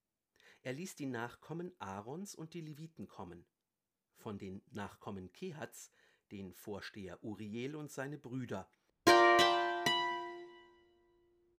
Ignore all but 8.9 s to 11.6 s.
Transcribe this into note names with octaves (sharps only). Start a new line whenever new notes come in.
F4 A#4 D5 G5
G5 A5 B5
B5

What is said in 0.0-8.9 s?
Er ließ die Nachkommen Aarons und die Leviten kommen. Von den Nachkommen Kehats, den Vorsteher Uriel und seine Brüder,